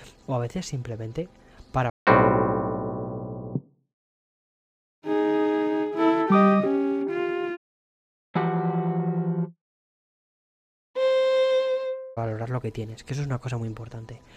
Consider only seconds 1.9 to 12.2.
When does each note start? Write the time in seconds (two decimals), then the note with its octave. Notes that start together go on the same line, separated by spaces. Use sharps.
2.07 B1 A2 G3 C4 F#4
5.06 D#4 G#4
5.95 E4 A4
6.30 G3 G4 D#5 D6 D#6
6.64 C#4 G4
7.11 F4
8.35 E3 F3 F#4 G4
10.97 C5